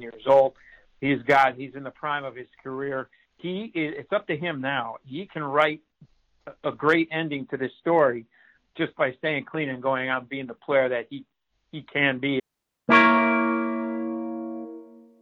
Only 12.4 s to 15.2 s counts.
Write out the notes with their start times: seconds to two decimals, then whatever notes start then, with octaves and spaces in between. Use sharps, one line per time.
12.89 A#3 E4 A#4 C#5